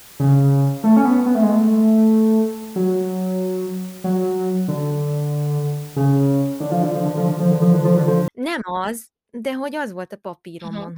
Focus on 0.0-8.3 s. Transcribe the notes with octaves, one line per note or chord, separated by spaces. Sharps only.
C#3
A3
C#4
B3
B3
A3
G#3
A3
F#3
F#3
D3
C#3
D3
F3
D3
F3
D3
F3
D3
F3
D3
F3
D3
F3
D3
F3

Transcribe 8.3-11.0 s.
nem az, de hogy az volt a papíromon, uh-huh.